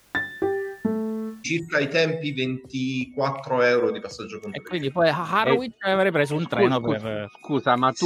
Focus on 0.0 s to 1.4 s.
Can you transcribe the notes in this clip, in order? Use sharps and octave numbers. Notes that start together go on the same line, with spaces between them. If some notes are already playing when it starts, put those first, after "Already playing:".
A6
G4
A3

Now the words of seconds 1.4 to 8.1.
circa i tempi 24 euro di passaggio ponte. E quindi poi a Harwich eh, avrei preso un treno scusa, per... Scusa, ma tu